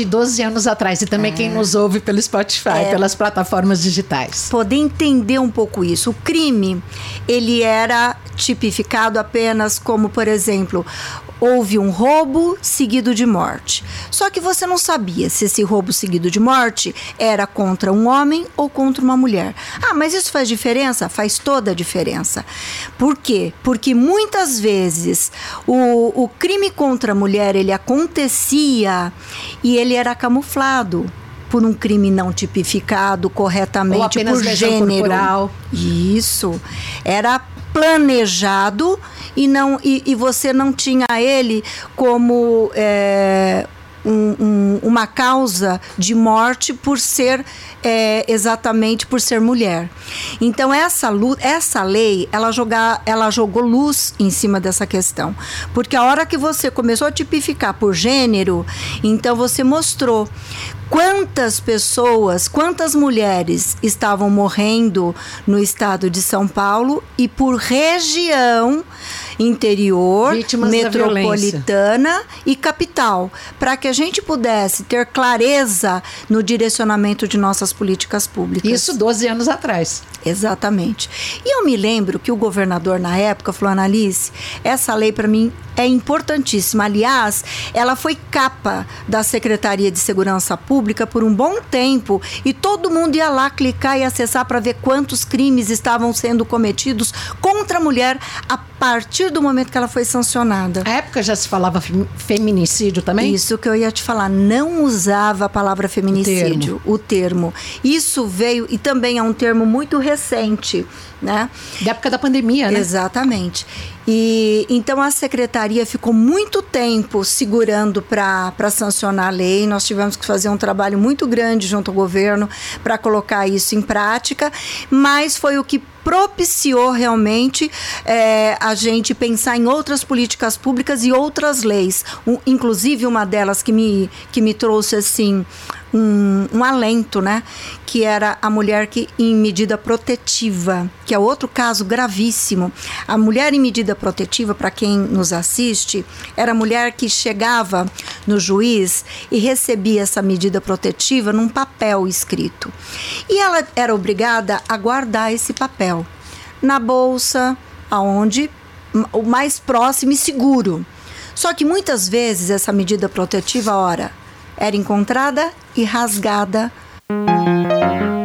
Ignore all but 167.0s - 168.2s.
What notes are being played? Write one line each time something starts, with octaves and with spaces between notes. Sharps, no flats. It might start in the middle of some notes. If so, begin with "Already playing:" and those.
G#3
F3 G#5
F3
F3
D#5
F#2 F5
G#3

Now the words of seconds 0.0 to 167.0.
12 anos atrás e também é. quem nos ouve pelo Spotify, é. pelas plataformas digitais. Poder entender um pouco isso. O crime, ele era tipificado apenas como, por exemplo, houve um roubo seguido de morte. Só que você não sabia se esse roubo seguido de morte era contra um homem ou contra uma mulher. Ah, mas isso faz diferença? Faz toda a diferença. Por quê? Porque muitas vezes o, o crime contra a mulher ele acontecia e ele era camuflado por um crime não tipificado corretamente por gênero. Corporal. Isso. Era planejado e não e, e você não tinha ele como é, um, um, uma causa de morte por ser é, exatamente por ser mulher. Então essa, essa lei ela, jogar, ela jogou luz em cima dessa questão, porque a hora que você começou a tipificar por gênero, então você mostrou quantas pessoas, quantas mulheres estavam morrendo no estado de São Paulo e por região interior, Vítimas metropolitana e capital, para que a gente pudesse ter clareza no direcionamento de nossas políticas públicas. Isso 12 anos atrás. Exatamente. E eu me lembro que o governador na época falou, Annalise, essa lei para mim é importantíssima. Aliás, ela foi capa da Secretaria de Segurança Pública por um bom tempo e todo mundo ia lá clicar e acessar para ver quantos crimes estavam sendo cometidos contra a mulher a partir do momento que ela foi sancionada. Na época já se falava feminicídio também? Isso que eu ia te falar, não usava a palavra feminicídio, o termo. o termo. Isso veio e também é um termo muito recente, né? Da época da pandemia, né? Exatamente. E então a secretaria ficou muito tempo segurando para sancionar a lei. Nós tivemos que fazer um trabalho muito grande junto ao governo para colocar isso em prática, mas foi o que propiciou realmente é, a gente pensar em outras políticas públicas e outras leis. Inclusive, uma delas que me, que me trouxe assim um, um, alento, né? Que era a mulher que em medida protetiva, que é outro caso gravíssimo. A mulher em medida protetiva, para quem nos assiste, era a mulher que chegava no juiz e recebia essa medida protetiva num papel escrito. E ela era obrigada a guardar esse papel na bolsa, aonde o mais próximo e seguro. Só que muitas vezes essa medida protetiva, ora, era encontrada e rasgada